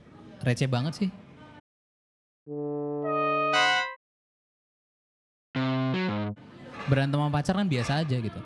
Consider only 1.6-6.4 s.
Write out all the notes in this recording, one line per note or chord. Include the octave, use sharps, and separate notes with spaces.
D3
D#5
C5 F#5 B5
C3
F#3
G#2